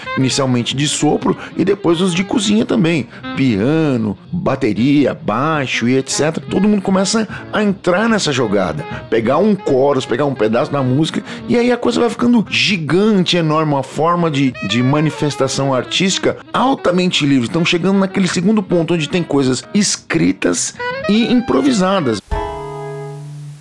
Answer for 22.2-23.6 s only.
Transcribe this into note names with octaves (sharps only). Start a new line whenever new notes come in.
D3 A3 A#3 E4 G#4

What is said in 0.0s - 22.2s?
inicialmente de sopro e depois os de cozinha também. Piano, bateria, baixo e etc. Todo mundo começa a entrar nessa jogada, pegar um chorus, pegar um pedaço da música e aí a coisa vai ficando gigante, enorme, uma forma de, de manifestação artística altamente livre. Estão chegando naquele segundo ponto onde tem coisas escritas e improvisadas